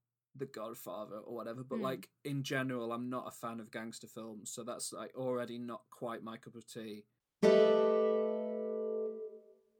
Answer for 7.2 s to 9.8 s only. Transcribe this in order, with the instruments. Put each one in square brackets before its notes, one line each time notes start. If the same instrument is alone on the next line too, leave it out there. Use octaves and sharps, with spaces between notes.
[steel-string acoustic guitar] A3 G4 A4 B4 D#5 E5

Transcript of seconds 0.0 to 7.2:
The Godfather or whatever. But Mm. like in general, I'm not a fan of gangster films, so that's like already not quite my cup of tea.